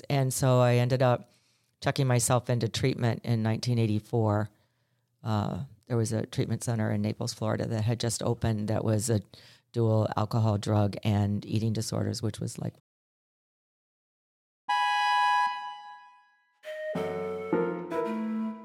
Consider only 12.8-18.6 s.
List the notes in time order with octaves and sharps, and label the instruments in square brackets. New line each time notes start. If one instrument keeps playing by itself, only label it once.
[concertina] G#5 B5
[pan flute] D#5
[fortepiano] F#2 [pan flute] A4
[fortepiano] F3 A#4
[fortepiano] E4 A#4 [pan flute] B4
[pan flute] A3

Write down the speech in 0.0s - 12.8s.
And so i ended up checking myself into treatment in 1984 uh, there was a treatment center in naples florida that had just opened that was a dual alcohol, drug, and eating disorders, which was like